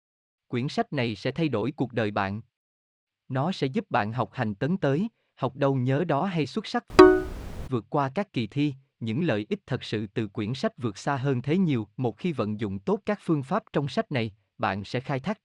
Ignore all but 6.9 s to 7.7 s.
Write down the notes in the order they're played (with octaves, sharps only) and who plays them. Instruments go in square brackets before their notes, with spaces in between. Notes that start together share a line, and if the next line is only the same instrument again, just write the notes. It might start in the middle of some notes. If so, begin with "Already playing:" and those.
[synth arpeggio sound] D#4 F#4